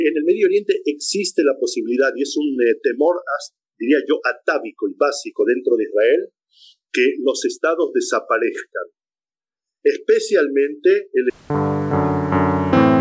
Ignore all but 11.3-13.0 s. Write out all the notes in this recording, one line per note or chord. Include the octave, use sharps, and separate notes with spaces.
G2 D3
F#2 D3
F#2 D3
A2 E3 C4